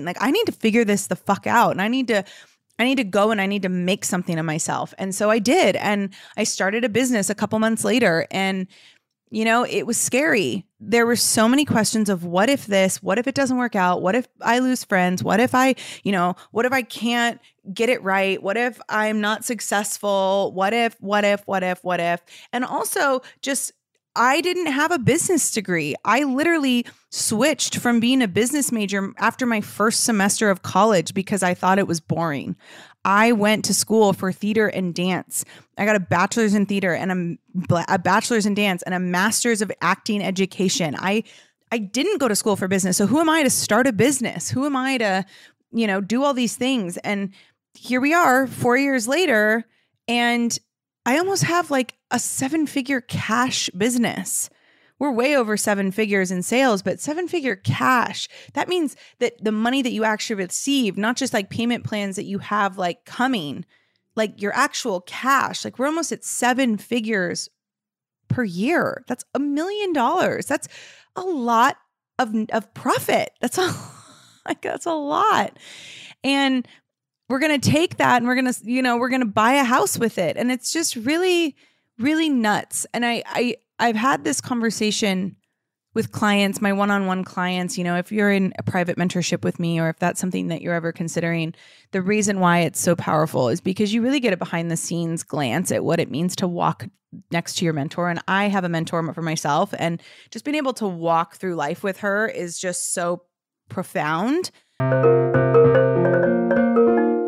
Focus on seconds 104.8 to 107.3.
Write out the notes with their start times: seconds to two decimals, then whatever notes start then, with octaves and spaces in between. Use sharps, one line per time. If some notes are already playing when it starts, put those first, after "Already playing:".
Already playing: C3
104.92 C5
105.03 F4 A#4
105.34 C3 C5
105.54 A#4
105.64 C3
105.75 C5
105.95 F3
106.05 C#5
106.14 C5
106.23 A#3 C#5
106.51 C#5
106.56 A#3 C5
106.76 A#4
106.87 F4
106.97 D#4